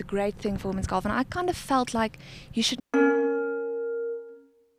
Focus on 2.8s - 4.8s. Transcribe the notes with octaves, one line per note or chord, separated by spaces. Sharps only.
C#4 A#4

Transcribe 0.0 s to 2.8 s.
a great thing for women's golf, and I kind of felt like you should